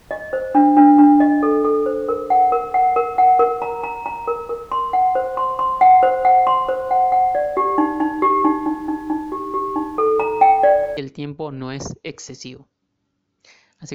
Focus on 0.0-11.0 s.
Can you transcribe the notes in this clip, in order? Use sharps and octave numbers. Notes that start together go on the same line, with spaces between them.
D#5
C5
D4
D4
D4
D#5
A4
A4
C5
A#4
F#5
A#4
F#5
A#4
F#5
A#4
A#5
A#5
A#5
A#4
A#4
C6
F#5
C5
C6
C6
F#5
C5
F#5
C6
C5
F#5
F#5
D5
G4
D#4
D#4
G4
D#4
D#4
D#4
D#4
G4
G4
D#4
A4
A#5
G5
D5